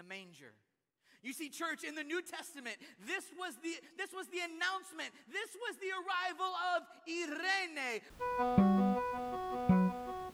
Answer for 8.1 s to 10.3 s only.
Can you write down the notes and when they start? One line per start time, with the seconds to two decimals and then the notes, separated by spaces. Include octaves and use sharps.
8.20 B4
8.38 B3
8.58 G3 F#4
8.76 B3
8.95 B4
9.13 B3
9.32 F#4
9.51 B3
9.69 F#3 B4
9.88 B3
10.07 F#4